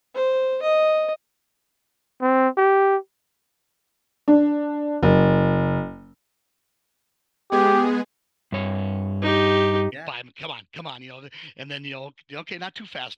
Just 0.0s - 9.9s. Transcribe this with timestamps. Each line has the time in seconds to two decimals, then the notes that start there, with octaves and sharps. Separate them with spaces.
0.15 C5
0.62 D#5
2.22 C4
2.57 G4
4.28 D4
5.03 F#1
7.52 G#3 B3 G4 G#4
8.52 G2 C#5
9.22 D#4 G4